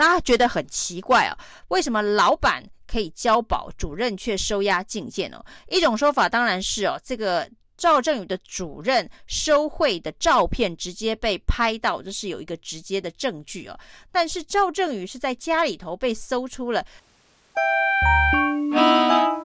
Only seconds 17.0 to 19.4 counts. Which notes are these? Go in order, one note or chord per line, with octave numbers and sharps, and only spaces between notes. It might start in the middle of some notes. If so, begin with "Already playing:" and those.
E5 G5
D2 A#5
D4 C#6
B3 D#4 E4
E5 G#5 D#6